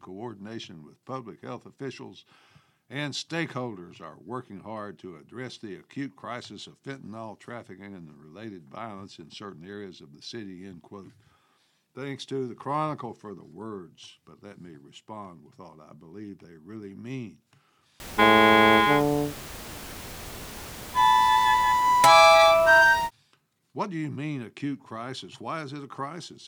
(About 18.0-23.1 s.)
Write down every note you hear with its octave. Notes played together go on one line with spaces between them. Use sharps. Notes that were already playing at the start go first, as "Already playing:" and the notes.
A2 G#3
D3
A5 B5
E4 G#5 D6 B6
A#5 G6